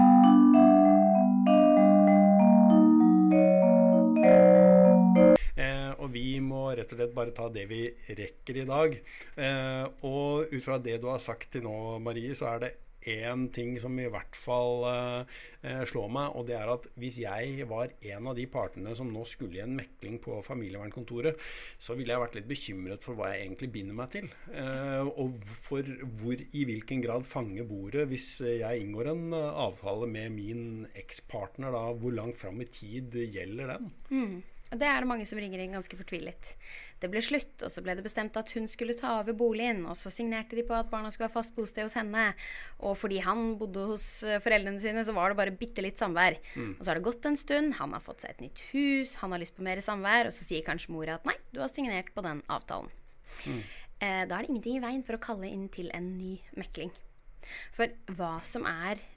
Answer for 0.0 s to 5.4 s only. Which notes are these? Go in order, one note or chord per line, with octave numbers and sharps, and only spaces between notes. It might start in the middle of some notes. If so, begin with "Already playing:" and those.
Already playing: G3 B3 F5 G5
D4
G3 E5 F#5
G3
B3
D4 D#5 F5
G3
G3
A#3
D#4
F#3
F#3 C#5 D#5
A#3
D#4
D#5
F#3 C5 D5
F#3
A#3
D#4 C5 D5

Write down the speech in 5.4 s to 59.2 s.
Eh, og vi må rett og slett bare ta det vi rekker i dag. Eh, og ut fra det du har sagt til nå, Marie, så er det én ting som i hvert fall uh, slår meg, og det er at hvis jeg var en av de partene som nå skulle i en mekling på familievernkontoret, så ville jeg vært litt bekymret for hva jeg egentlig binder meg til. Uh, og for hvor i hvilken grad fange bordet hvis jeg inngår en avtale med min ekspartner, da, hvor langt fram i tid gjelder den? Mm. Det er det mange som ringer inn ganske fortvilet. Det ble slutt, og så ble det bestemt at hun skulle ta over boligen. Og så signerte de på at barna skulle ha fast bosted hos henne. Og fordi han bodde hos eh, foreldrene sine, så var det bare bitte litt samvær. Mm. Og så har det gått en stund, han har fått seg et nytt hus, han har lyst på mer samvær, og så sier kanskje mora at nei, du har signert på den avtalen. Mm. Eh, da er det ingenting i veien for å kalle inn til en ny mekling. For hva som er